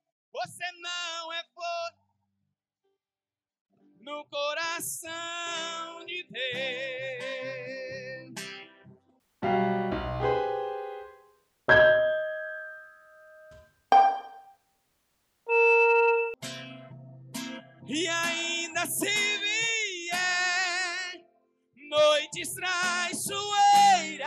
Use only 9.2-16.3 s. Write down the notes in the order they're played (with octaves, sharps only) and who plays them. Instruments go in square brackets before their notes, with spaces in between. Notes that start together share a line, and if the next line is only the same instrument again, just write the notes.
[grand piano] B2 F#3 G3 G4 F5
B1
G4 G#4 B4 C5
D#5 G6 G#6
[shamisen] G5
[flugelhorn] A#4 [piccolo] E7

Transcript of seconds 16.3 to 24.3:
E ainda se vier noites traiçoeiras,